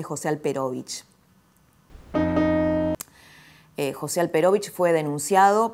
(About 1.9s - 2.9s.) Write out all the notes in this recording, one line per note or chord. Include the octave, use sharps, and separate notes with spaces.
F2 D#4
D#4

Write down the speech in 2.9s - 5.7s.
Eh, José Alperovich fue denunciado